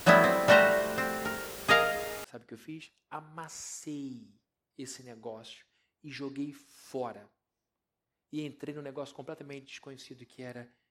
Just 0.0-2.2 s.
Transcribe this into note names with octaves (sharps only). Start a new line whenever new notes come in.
F#3 G3 A3 B3 E4
C4
G3 A3 F#4 G4 C5 A#5
C4
A#4
G#4 A#4 D#5 F5 A#5